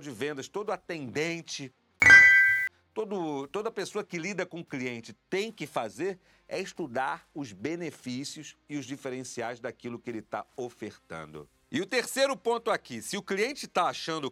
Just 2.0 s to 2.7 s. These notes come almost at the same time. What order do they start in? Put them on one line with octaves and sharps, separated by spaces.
C#7 B6 G6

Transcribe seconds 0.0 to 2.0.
de vendas, todo atendente,